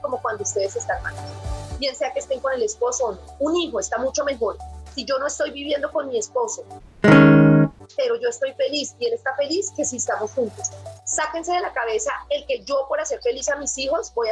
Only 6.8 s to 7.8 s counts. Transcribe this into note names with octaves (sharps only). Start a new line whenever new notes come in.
D#3 G#3 C#4